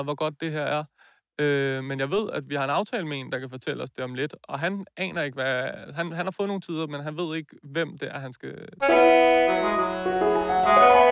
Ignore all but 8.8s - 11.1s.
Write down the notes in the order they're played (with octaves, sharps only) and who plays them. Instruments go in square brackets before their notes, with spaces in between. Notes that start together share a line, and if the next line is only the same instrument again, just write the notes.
[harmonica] C#4
[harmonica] B3 [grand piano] E4
[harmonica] F#3
G#3
F#3
[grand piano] F#4
E4 G#4
G#5
F#5
[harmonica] G#3 [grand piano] E5
[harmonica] B3 [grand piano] C#5 F#5
[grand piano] B5
[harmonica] B3 [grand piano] E5 G#5